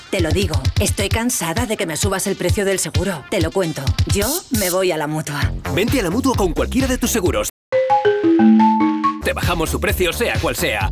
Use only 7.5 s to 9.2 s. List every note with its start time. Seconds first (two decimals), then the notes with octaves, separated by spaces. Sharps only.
7.72 C5
7.90 G#5
8.05 G#4
8.24 E4
8.39 A3
8.60 A5
8.80 D#4
9.04 C#6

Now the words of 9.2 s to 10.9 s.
Te bajamos su precio, sea cual sea.